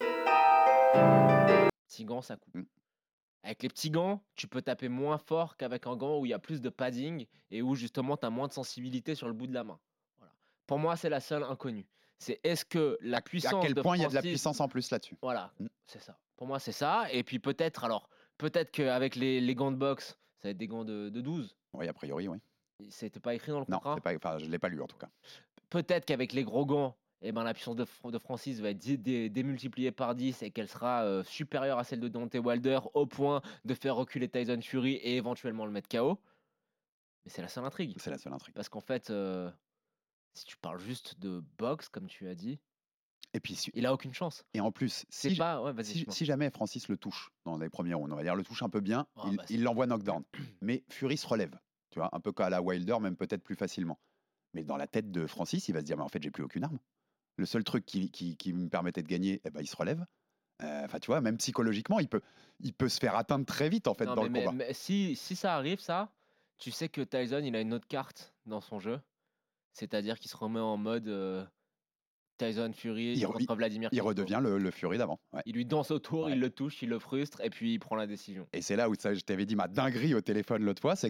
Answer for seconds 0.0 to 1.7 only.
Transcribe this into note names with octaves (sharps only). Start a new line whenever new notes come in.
E4 A#4 B4
E5 G5 A5 A#5 D#6
C5
A2 C#3 E3 G3 E4
D5
D#4 F4 G4 G#4 A#4 E5